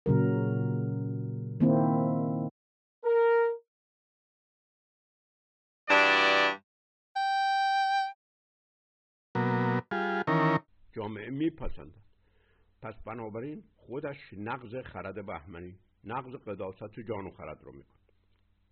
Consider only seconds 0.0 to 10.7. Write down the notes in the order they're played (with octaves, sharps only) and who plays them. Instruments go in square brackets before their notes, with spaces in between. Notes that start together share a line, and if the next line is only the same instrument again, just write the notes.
[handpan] A#2 C#3 F#3 A#4
D#3 A#3 C4 E4
[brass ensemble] A#4
[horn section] G2 E3 D4 F#4 D5
[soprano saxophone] G5
[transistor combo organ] B2 F#3 A#3
G3 F4 G#4
D#3 E3 C#4 A#4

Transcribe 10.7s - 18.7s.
جامعه میپسندد. پس بنابراین خودش نقض خرد بهمنی نقض قداست جان و خرد رو می‌کند.